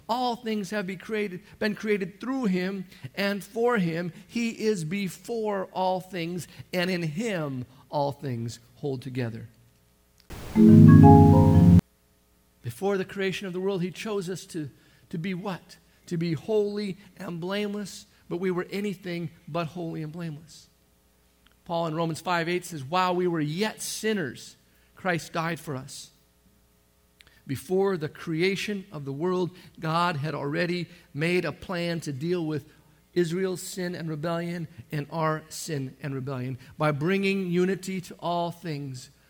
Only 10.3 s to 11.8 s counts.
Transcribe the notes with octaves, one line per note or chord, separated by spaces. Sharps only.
F3 A3 E4 G#4
G#2 D#3 B3
F#2 C#4 C#6 G#6
C#4 G#4 F5 G#5
C5 A#5 B5
F2 G#2 F3